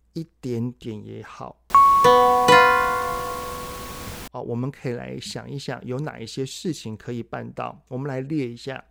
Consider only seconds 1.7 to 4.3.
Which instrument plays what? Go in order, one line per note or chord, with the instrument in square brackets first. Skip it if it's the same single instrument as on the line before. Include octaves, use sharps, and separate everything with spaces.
[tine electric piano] C#6
[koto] B3
F4 B4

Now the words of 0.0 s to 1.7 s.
一点点也好。